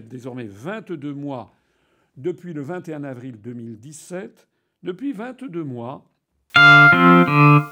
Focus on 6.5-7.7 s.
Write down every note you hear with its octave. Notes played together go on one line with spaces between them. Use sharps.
D3 F5
F3 C4
D3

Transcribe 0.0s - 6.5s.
désormais 22 mois depuis le 21 avril 2017, depuis 22 mois,